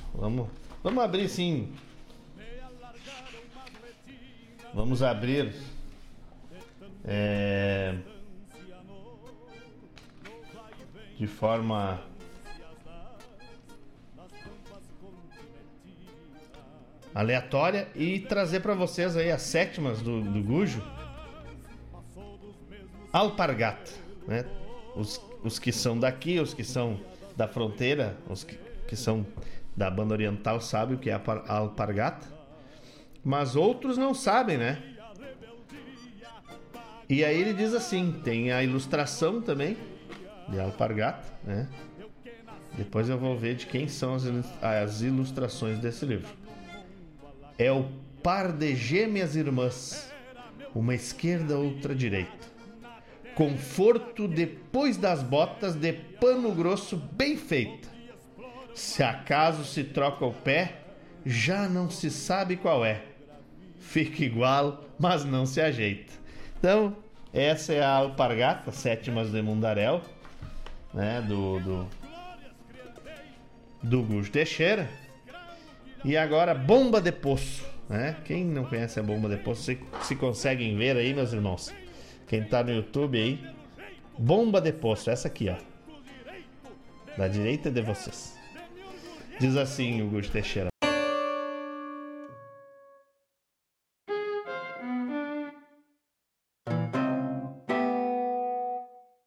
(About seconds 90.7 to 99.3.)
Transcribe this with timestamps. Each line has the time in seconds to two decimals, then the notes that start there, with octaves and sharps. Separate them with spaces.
90.82 D4 C#5
94.08 G#4
94.46 C5 F5
94.80 B3
95.12 D4
96.67 A#2 E3
96.93 C#2 C3 C4 C5 D#5
97.69 A3 B3 G4 E5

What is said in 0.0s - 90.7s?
Vamos, vamos abrir sim. Vamos abrir. É, de forma aleatória e trazer para vocês aí as sétimas do, do Gujo. Alpargata, né? Os, os que são daqui, os que são da fronteira, os que, que são da banda oriental sabem o que é a alpargata, mas outros não sabem, né? E aí ele diz assim, tem a ilustração também de alpargata, né? Depois eu vou ver de quem são as, as ilustrações desse livro. É o par de gêmeas irmãs, uma esquerda, outra direita Conforto depois das botas de pano grosso bem feita. Se acaso se troca o pé, já não se sabe qual é. Fica igual, mas não se ajeita. Então, essa é a alpargata, sétimas de Mundaréu, né, do, do, do Gujo Teixeira. E agora, bomba de poço, né? Quem não conhece a bomba de poço, se, se conseguem ver aí, meus irmãos. Quem tá no YouTube aí, bomba de poço, essa aqui, ó. Da direita de vocês. Diz assim o Gusto Teixeira